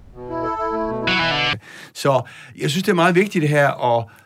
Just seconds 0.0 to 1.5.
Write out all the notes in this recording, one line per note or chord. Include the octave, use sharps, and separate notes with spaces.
B2
E4
A4
E4
A3
B2
E4
F#3
B2 E3
D3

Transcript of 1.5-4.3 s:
Mm. Så jeg synes, det er meget vigtigt det her, og